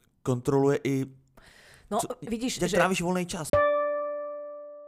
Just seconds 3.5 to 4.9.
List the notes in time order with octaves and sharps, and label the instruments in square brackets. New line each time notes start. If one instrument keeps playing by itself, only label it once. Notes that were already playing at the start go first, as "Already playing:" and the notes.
[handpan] D5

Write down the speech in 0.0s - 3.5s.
kontroluje i No Co, vidíš, že tráviš voľný čas.